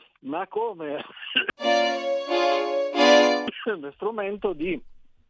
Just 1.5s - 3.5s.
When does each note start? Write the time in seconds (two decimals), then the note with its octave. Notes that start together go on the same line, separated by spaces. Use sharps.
1.62 A#3 C#4 F4 D5
1.96 C#5
2.29 D4 F4 G#4
2.96 B3 D4 F4 G#4 D5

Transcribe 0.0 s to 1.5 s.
ma come